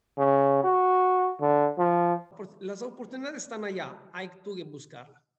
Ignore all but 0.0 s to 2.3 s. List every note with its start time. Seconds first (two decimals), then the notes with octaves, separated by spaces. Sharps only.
0.18 C#3
0.64 F#4
1.40 D3
1.78 F3